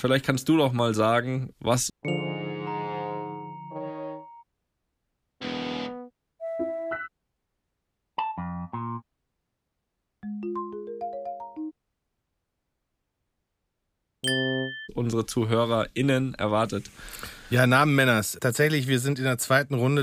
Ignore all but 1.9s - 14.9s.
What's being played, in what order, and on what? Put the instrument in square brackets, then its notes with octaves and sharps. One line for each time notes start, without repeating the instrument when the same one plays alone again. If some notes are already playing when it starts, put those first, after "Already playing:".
[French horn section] G#2 [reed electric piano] D3 F3 [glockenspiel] C#7 F7
[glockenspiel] A#5
[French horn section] D#3 C#5
[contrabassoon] E1 [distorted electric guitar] C#2 F#2 [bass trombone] B3
[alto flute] E5
[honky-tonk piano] E4
E6 F#6 B6
[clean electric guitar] A5
F2
A#2
[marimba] G#3
F4
C6
G#4
A#4
F5
C#5
F5
A#5
D#4
[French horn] C3 [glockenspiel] A6 G7